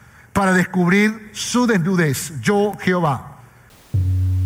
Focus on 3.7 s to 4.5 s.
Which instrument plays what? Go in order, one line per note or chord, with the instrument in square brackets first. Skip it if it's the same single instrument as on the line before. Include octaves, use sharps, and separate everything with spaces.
[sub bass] F#2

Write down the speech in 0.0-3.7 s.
para descubrir su desnudez, yo Jehová.